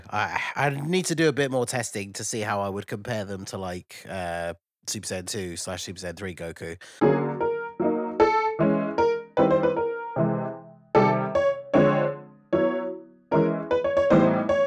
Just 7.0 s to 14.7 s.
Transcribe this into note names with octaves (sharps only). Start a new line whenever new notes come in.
D3 F#3 A#3 C#4 G#4
A#4
F#3 A#3 D#4
A4
E3 G#3 C#4
A#4
D#3 G3 C4 E4 B4
C5
B4
A#4
C3 E3 G#3
C3 D#3 G3 A4
C#5
D3 F3 G#3 C4 C#5
F#3 B3 E4 C#5
E3 G#3 C#4 A#4
B4
C#5
C#5
A2 E3 G3 B3 D#4 C5
C#5